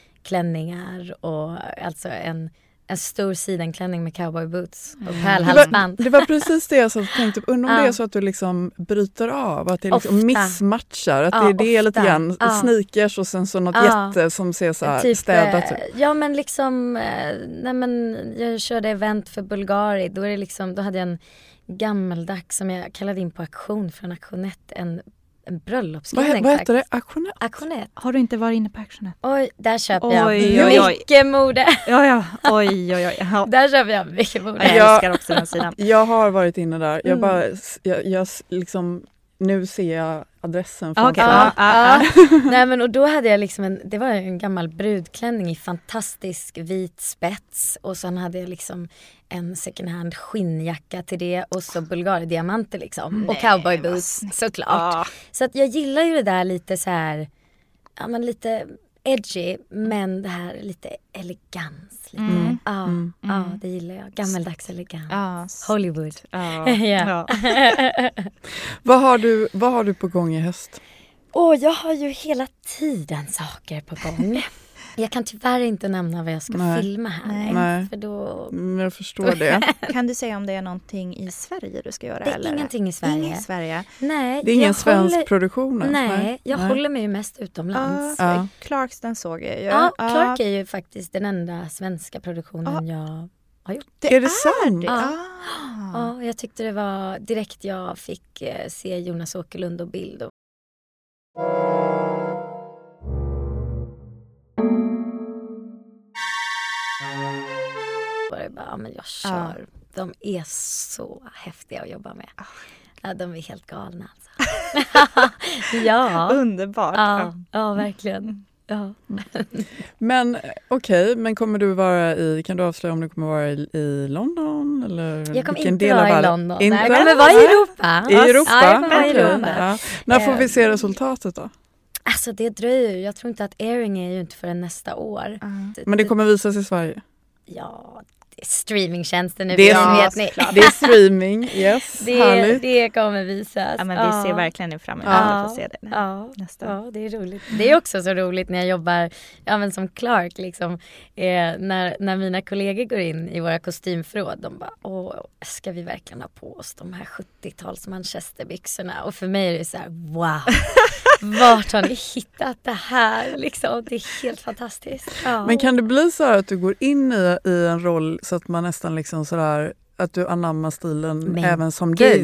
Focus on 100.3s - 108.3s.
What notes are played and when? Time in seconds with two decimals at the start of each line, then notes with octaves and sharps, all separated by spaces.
101.37 D#3 E3 F#3 E4 F5
103.04 C#2 A#2
104.58 G#3 A#3 B3 A4
106.14 A#5 C#6 G6 A6 B6
107.00 C#3 A#5
107.45 C5
107.75 A4 A5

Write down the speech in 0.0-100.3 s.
klänningar och alltså en, en stor sidenklänning med cowboyboots och Det var, pärlhalsband. det var precis det jag tänkte. Undrar om Ja. det är så att du liksom bryter av, att det liksom Ofta. missmatchar. Att Ja, det, det är lite ofta. grann Ja. sneakers och sen så något Ja. jätte som ser så här Typ, städat eh, ut. Ja men liksom, eh, nej men jag körde event för Bulgari. Då, är det liksom, då hade jag en gammaldags som jag kallade in på auktion från Auktionett. En, en bröllopsklänning. vad heter det? Auktionär? Auktionett. Har du inte varit inne på Actionet? Oj, där köper Oj, jag oj, oj. mycket mode. Ja, ja. Oj, oj, oj. Ja. Där köper jag mycket mode. Jag Ja. älskar också den sidan. Jag har varit inne där. Jag Mm. bara, jag, jag liksom, nu ser jag adressen Ah, Okej, framför mig. ja, ja, Ja. Nej men och då hade jag liksom en, det var en gammal brudklänning i fantastisk vit spets och sen hade jag liksom en second hand skinnjacka till det och så Bulgari-diamanter liksom. och cowboyboots såklart. Så att jag gillar ju det där lite så här, ja men lite edgy men det här lite elegans. Lite. Mm. Ja, Mm. ja, det gillar jag. Gammaldags elegans. Ja. Hollywood. Ja. Ja. Vad, har du, vad har du på gång i höst? Och jag har ju hela tiden saker på gång. Jag kan tyvärr inte nämna vad jag ska Nej. filma här. Nej. Nej. För då... Mm, Jag förstår det. Kan du säga om det är någonting i Sverige du ska göra? Det är eller? ingenting i Sverige. Ingen Sverige. Nej, Det är ingen jag svensk håller... produktion? Nej, jag Nej. håller mig ju mest utomlands. Ja, Ja. Clarks den såg jag ju. Ja, Clark är ju faktiskt den enda svenska produktionen Ja. jag det Är det sant? det. Ja. Ah. Ja, jag tyckte det var direkt jag fick eh, se Jonas Åkerlund och bild och